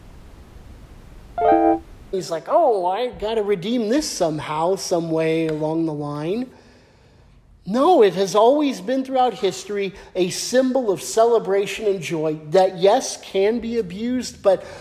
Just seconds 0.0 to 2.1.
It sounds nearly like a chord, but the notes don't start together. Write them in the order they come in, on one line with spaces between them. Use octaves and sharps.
F5 A4 D#5 G5 E4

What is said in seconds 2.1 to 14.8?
He's like, oh, I got to redeem this somehow, some way along the line. No, it has always been throughout history a symbol of celebration and joy that, yes, can be abused, but